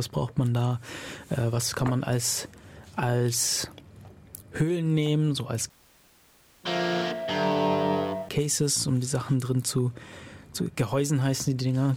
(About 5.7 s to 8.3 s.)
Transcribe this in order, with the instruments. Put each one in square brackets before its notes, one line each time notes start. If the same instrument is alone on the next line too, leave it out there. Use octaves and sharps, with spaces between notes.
[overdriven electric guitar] D3 A#3 [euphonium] F3 [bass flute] E5
[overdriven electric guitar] G2 [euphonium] D3 [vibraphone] F#3 A#5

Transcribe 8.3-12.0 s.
Cases, um die Sachen drin zu, zu Gehäusen heißen die Dinger,